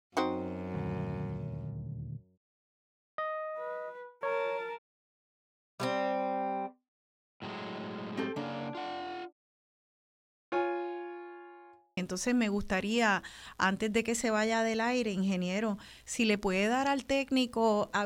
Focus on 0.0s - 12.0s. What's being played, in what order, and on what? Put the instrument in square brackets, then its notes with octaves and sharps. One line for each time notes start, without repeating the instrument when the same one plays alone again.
[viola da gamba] F#2 [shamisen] C4 D#4 F#4
[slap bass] D#1 D2
[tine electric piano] D#5
[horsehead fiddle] B4
[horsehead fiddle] A#4 A5 [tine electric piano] C#5
[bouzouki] G3 B3 C4
[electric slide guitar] A2 F#3 G#3
[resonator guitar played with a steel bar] C4 G4 A4
[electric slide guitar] C#3 A#3 [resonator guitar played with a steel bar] D4
[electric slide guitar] F4 F#5
[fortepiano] F4 C#5 G#5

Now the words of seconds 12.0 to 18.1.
Entonces me gustaría, antes de que se vaya del aire, ingeniero, si le puede dar al técnico, a